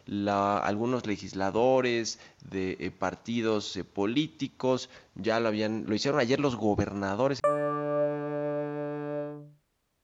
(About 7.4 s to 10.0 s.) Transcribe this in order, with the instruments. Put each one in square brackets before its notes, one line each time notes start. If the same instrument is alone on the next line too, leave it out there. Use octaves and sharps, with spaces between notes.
[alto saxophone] D3 [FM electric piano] D5